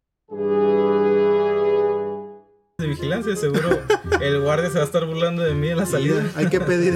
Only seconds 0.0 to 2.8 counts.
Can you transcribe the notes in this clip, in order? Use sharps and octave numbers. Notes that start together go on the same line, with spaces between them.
G2 E3 G#4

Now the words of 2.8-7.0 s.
de vigilancia. Seguro el guardia se va a estar burlando de mí en la salida. Hay que pedir